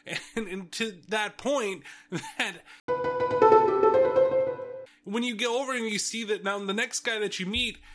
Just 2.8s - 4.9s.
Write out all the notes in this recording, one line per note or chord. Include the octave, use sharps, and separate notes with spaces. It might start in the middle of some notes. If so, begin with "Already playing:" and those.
B4
B4
B4
B4
A4
A4
G4
A4
C5
B4
C5
C5
B4